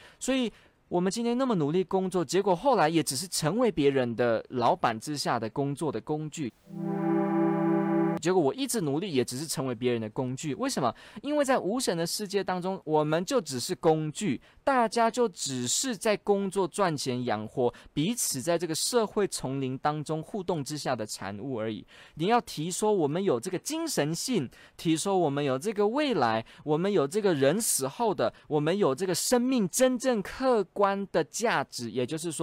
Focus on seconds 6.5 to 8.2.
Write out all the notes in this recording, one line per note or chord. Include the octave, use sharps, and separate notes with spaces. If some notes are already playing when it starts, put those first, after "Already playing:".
E3 G3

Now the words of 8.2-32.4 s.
结果我一直努力，也只是成为别人的工具。为什么？因为在无神的世界当中，我们就只是工具，大家就只是在工作赚钱养活彼此，在这个社会丛林当中互动之下的产物而已。你要提说我们有这个精神性，提说我们有这个未来，我们有这个人死后的，我们有这个生命真正客观的价值，也就是说。